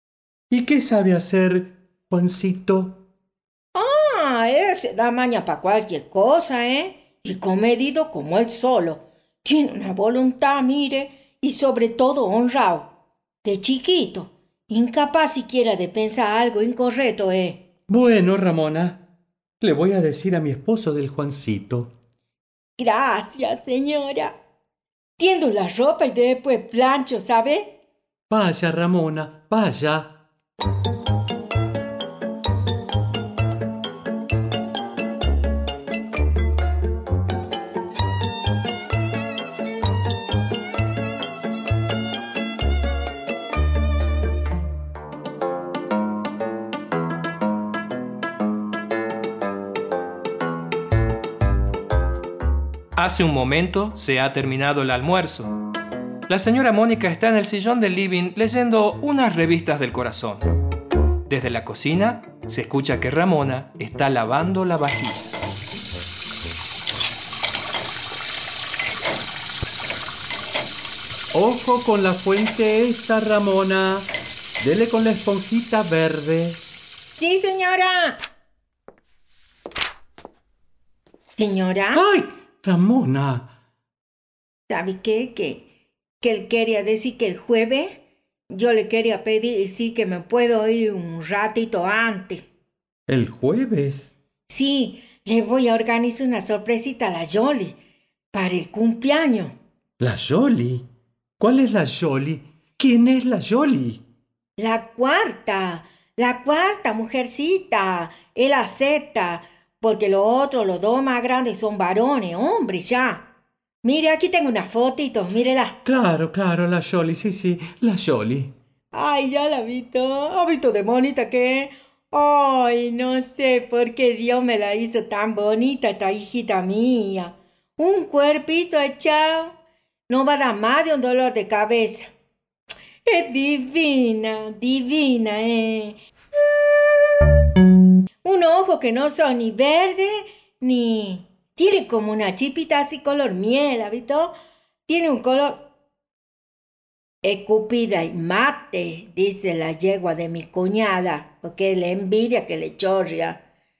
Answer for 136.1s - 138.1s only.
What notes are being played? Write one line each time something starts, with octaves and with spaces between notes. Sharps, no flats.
D5
D2
F#3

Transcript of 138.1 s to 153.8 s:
Un ojo que no son ni verde ni... Tiene como una chipita así color miel, ¿ha visto? Tiene un color Escupida y mate, dice la yegua de mi cuñada, porque le envidia que le chorria.